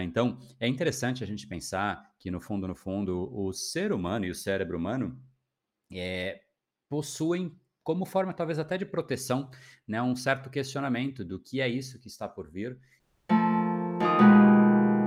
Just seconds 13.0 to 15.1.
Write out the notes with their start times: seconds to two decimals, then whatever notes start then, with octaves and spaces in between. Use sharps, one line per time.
13.29 F3 A3 A#3
14.00 D#2 F4 D#6
14.19 B2 G#3 A#3 G4 B4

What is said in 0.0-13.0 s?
Então, é interessante a gente pensar que, no fundo, no fundo, o ser humano e o cérebro humano é, possuem como forma talvez até de proteção, né, um certo questionamento do que é isso que está por vir